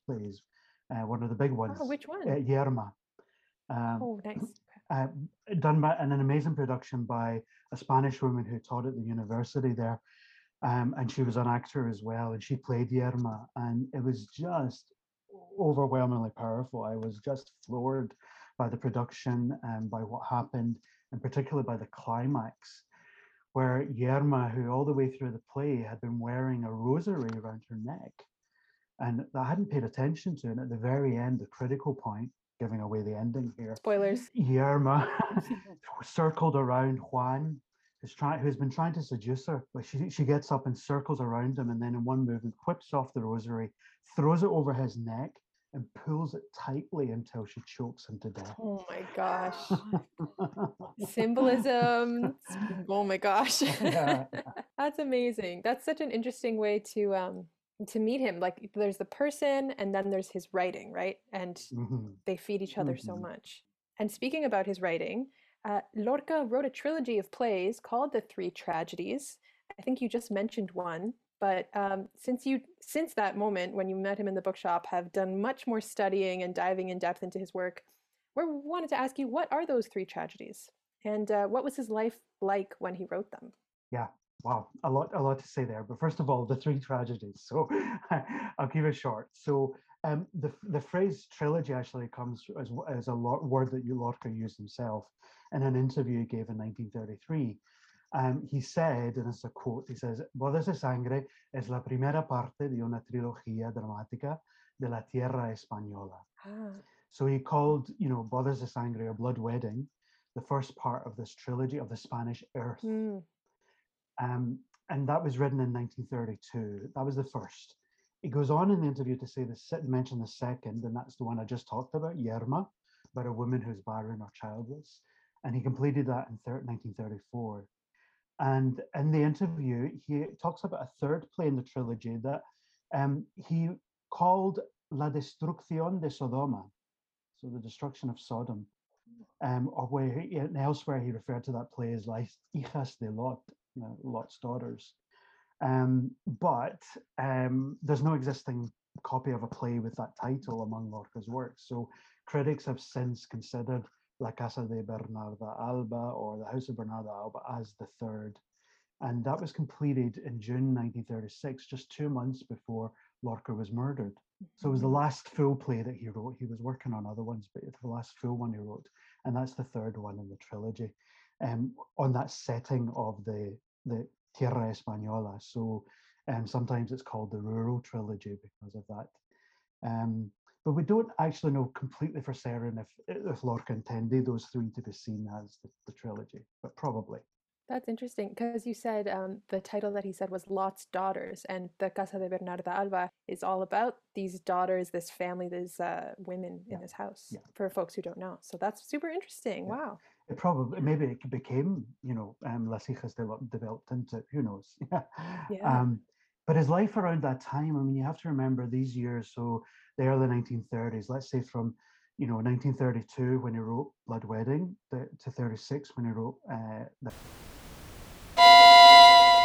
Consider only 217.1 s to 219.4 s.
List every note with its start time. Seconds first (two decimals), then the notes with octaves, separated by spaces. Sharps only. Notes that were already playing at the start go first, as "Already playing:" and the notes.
218.39 F5 B5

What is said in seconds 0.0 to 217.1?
plays, uh, one of the big ones. Oh, which one? Uh, Yerma. Um, oh, nice. uh, done by and an amazing production by a Spanish woman who taught at the university there, um, and she was an actor as well, and she played Yerma, and it was just overwhelmingly powerful. I was just floored by the production and by what happened, and particularly by the climax, where Yerma, who all the way through the play had been wearing a rosary around her neck, and I hadn't paid attention to, and at the very end, the critical point, giving away the ending here, Spoilers. Yerma circled around Juan, who's trying, who's been trying to seduce her. But she she gets up and circles around him, and then in one movement whips off the rosary, throws it over his neck, and pulls it tightly until she chokes him to death. Oh my gosh. Symbolism. Oh my gosh. That's amazing. That's such an interesting way to um to meet him. Like there's the person and then there's his writing, right? And Mhm. they feed each other so Mhm. much. And speaking about his writing, uh, Lorca wrote a trilogy of plays called The Three Tragedies. I think you just mentioned one, but um, since you since that moment when you met him in the bookshop have done much more studying and diving in depth into his work, we wanted to ask you what are those three tragedies, and uh, what was his life like when he wrote them? Wow, a lot, a lot to say there. But first of all, the three tragedies. So I'll keep it short. So um, the the phrase trilogy actually comes as as a word that Lorca used himself in an interview he gave in 1933. Um, he said, and it's a quote, he says, Bodas de Sangre es la primera parte de una trilogía dramática de la tierra española. Ah, So he called, you know, Bodas de Sangre or Blood Wedding, the first part of this trilogy of the Spanish earth. mm, Um, and that was written in 1932. That was the first. He goes on in the interview to say the mention the second, and that's the one I just talked about, Yerma, about a woman who's barren or childless. And he completed that in 1934. And in the interview, he talks about a third play in the trilogy that um, he called La Destrucción de Sodoma, so the destruction of Sodom, um, or where he, elsewhere he referred to that play as like Hijas de Lot, you know, Lot's daughters. Um, but um, there's no existing copy of a play with that title among Lorca's works. So critics have since considered La Casa de Bernarda Alba or The House of Bernarda Alba as the third. And that was completed in June 1936, just two months before Lorca was murdered. So it was the mm-hmm. last full play that he wrote. He was working on other ones, but it's the last full one he wrote. And that's the third one in the trilogy um, on that setting of the, the Tierra Española. So um, sometimes it's called the rural trilogy because of that. Um, but we don't actually know completely for certain if, if Lorca intended those three to be seen as the, the trilogy, but probably. That's interesting because you said um, the title that he said was Lot's Daughters, and the Casa de Bernarda Alba is all about these daughters, this family, these uh, women yeah. in this house. Yeah. For folks who don't know, so that's super interesting. Yeah. Wow. It probably maybe it became you know um, Las Hijas developed into who knows. yeah. Um, but his life around that time, I mean, you have to remember these years. So the early 1930s, let's say from you know 1932 when he wrote Blood Wedding to 36 when he wrote uh, The